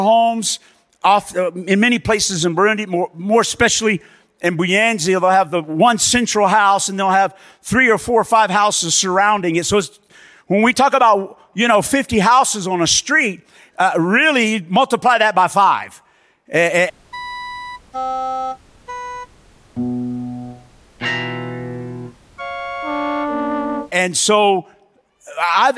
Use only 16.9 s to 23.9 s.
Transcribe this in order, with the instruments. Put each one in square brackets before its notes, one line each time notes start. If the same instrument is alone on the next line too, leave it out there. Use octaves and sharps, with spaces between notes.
[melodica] B5
C4
B4
[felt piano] B2
[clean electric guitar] B2 E3 F4 C#5 E5 A#5
[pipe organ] C#5 F5 C#6
[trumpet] D4
[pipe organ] A#3 C#4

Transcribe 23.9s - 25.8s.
and so I've